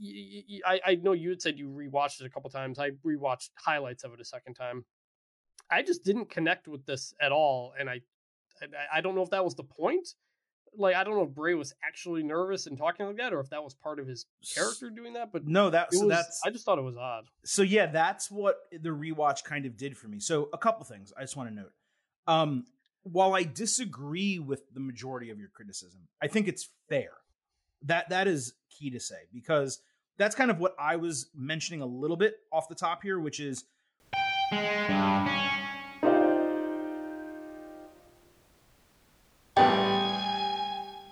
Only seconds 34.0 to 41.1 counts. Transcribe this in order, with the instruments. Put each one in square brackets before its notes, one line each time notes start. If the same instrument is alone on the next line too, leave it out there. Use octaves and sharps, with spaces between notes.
[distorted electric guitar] G5
G#3
G2
C#4
[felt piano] D#4 F4 G4 C5 D5 F5
[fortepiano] A1 B3 D5 [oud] G3 [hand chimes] G5 [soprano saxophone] G#5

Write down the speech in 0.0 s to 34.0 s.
I, I know you had said you rewatched it a couple times. I rewatched highlights of it a second time. I just didn't connect with this at all, and I, I, I don't know if that was the point. Like I don't know if Bray was actually nervous and talking like that, or if that was part of his character doing that. But No, that so was, that's I just thought it was odd. so yeah, that's what the rewatch kind of did for me. So a couple things I just want to note. Um, while I disagree with the majority of your criticism, I think it's fair. That that is key to say because that's kind of what I was mentioning a little bit off the top here, which is